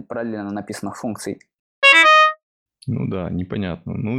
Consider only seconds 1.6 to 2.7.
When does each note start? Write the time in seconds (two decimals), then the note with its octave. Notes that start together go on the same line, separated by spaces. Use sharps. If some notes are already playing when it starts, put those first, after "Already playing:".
1.83 C#5
1.93 E4
2.04 D#5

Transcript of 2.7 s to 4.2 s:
Ну да, непонятно. Ну,